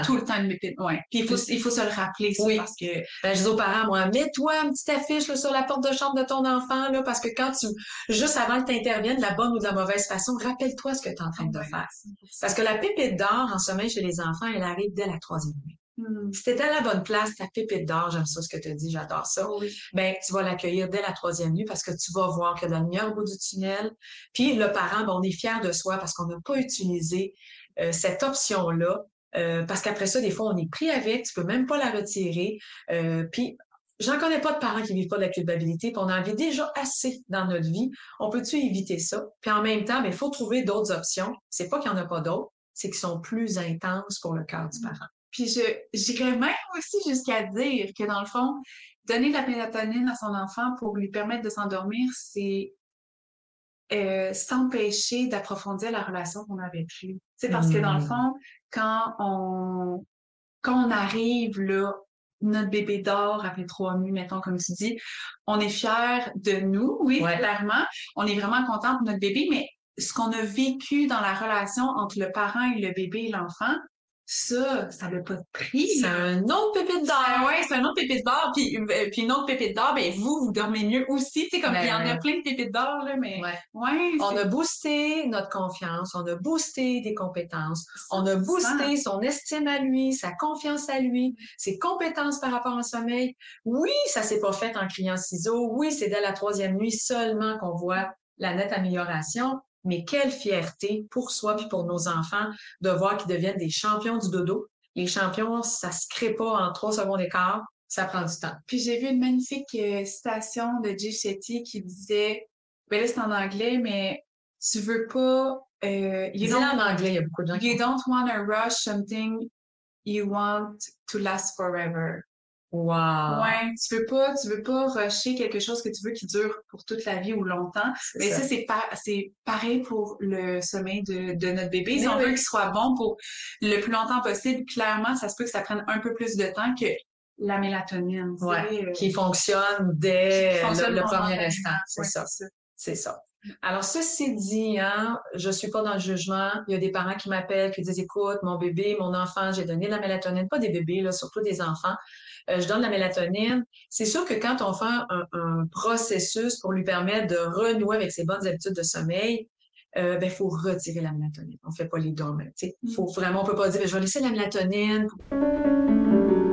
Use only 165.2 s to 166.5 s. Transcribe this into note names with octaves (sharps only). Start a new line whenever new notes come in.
C#4
D4
D4
C#4
A3
A3
G3
F#3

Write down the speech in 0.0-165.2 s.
Tout le temps une pépite, ouais. Puis il faut, il faut se le rappeler, ça, Oui. parce que Ben, je dis aux parents, moi, mets-toi une petite affiche là, sur la porte de chambre de ton enfant, là, parce que quand tu, juste avant que tu interviennes de la bonne ou de la mauvaise façon, rappelle-toi ce que tu es en train de faire. Parce que la pépite d'or en sommeil chez les enfants, elle arrive dès la troisième nuit. Hmm. Si t'es à la bonne place, ta pépite d'or, j'aime ça ce que tu dis, j'adore ça. Oui. ben tu vas l'accueillir dès la troisième nuit parce que tu vas voir qu'il y a de la lumière au bout du tunnel. Puis le parent, ben, on est fier de soi parce qu'on n'a pas utilisé euh, cette option-là. euh, parce qu'après ça, des fois, on est pris avec, tu peux même pas la retirer. Euh, puis j'en connais pas de parents qui vivent pas de la culpabilité, puis on en vit déjà assez dans notre vie. On peut-tu éviter ça? Puis en même temps, il faut trouver d'autres options. C'est pas qu'il y en a pas d'autres, c'est qu'ils sont plus intenses pour le cœur du parent. Puis je j'irais même aussi jusqu'à dire que dans le fond, donner de la mélatonine à son enfant pour lui permettre de s'endormir, c'est euh, s'empêcher d'approfondir la relation qu'on avait plus. C'est parce que dans le Mm. fond, quand on quand on arrive là, notre bébé dort après trois nuits, mettons comme tu dis, on est fier de nous, oui, Ouais. clairement. On est vraiment content de notre bébé, mais ce qu'on a vécu dans la relation entre le parent et le bébé et l'enfant, ça, ça n'a pas de prix. C'est un autre pépite d'or. Ah ouais, c'est un autre pépite d'or, puis, euh, puis une autre pépite d'or, ben vous, vous dormez mieux aussi. Tu comme Ben il y en a ouais. plein de pépites d'or, là, mais Ouais. ouais. On a boosté notre confiance, on a boosté des compétences, on a Ça. boosté son estime à lui, sa confiance à lui, ses compétences par rapport au sommeil. Oui, ça s'est pas fait en criant ciseaux. Oui, c'est dès la troisième nuit seulement qu'on voit la nette amélioration. Mais quelle fierté pour soi puis pour nos enfants de voir qu'ils deviennent des champions du dodo. Les champions, ça se crée pas en trois secondes et quart. Ça prend du temps. Puis j'ai vu une magnifique euh, citation de Jay Shetty qui disait, ben là c'est en anglais, mais tu veux pas, euh, you don't, en anglais, il y a beaucoup de gens you don't want to rush something you want to last forever. Wow. Ouais, tu veux pas, tu veux pas rusher quelque chose que tu veux qui dure pour toute la vie ou longtemps. Mais ça. ça, c'est pas, c'est pareil pour le sommeil de, de notre bébé. Si on veut qu'il soit bon pour le plus longtemps possible, clairement, ça se peut que ça prenne un peu plus de temps que la mélatonine. Ouais, euh, qui fonctionne dès qui fonctionne le, le premier instant. C'est Ouais, ça. C'est ça. Alors, ceci dit, hein, je suis pas dans le jugement. Il y a des parents qui m'appellent, qui disent, écoute, mon bébé, mon enfant, j'ai donné de la mélatonine. Pas des bébés, là, surtout des enfants. Euh, je donne de la mélatonine. C'est sûr que quand on fait un, un processus pour lui permettre de renouer avec ses bonnes habitudes de sommeil, euh, ben, faut retirer la mélatonine. On fait pas les tu sais. Mm. Faut vraiment, on peut pas dire, ben, je vais laisser la mélatonine.